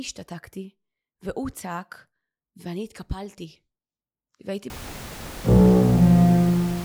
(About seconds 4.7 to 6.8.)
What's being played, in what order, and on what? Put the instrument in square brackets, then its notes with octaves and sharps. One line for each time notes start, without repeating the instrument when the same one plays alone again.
[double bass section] B1
F3